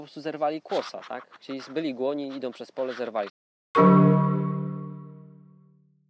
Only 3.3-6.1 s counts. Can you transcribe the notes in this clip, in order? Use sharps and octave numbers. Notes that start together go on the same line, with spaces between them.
D3 F#3 D4 G4 A#4 C#6